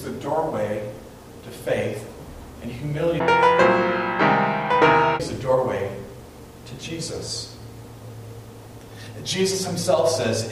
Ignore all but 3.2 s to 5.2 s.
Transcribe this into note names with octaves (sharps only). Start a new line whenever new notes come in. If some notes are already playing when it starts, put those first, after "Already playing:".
Already playing: F2 C3 E3
A#4
B4
C2 A#2 F#3 C5
C#2 C3 D#3 G3
B4
E2 C3 D#3 A#4